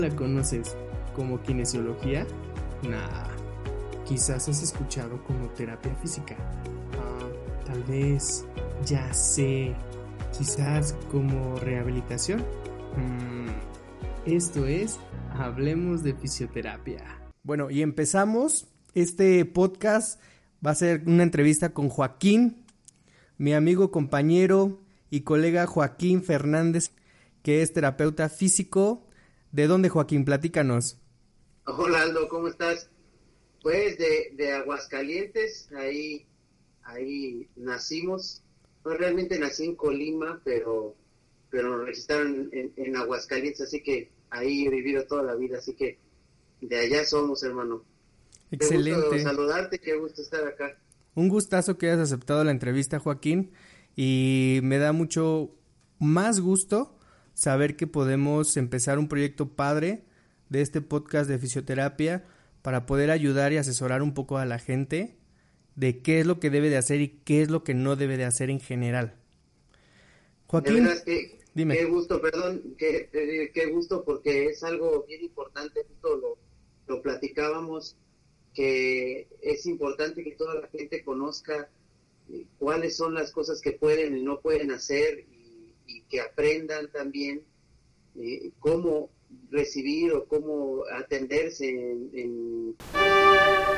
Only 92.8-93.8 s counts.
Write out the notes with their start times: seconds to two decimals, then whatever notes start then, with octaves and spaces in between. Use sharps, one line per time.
92.96 G4 D5